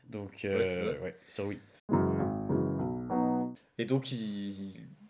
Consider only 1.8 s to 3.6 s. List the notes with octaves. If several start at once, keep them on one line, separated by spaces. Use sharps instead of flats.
F#2 C#3 E3 G#3
G#1
F#2 C#3 E3 G#3
B1
B2 F#3 B3 D#4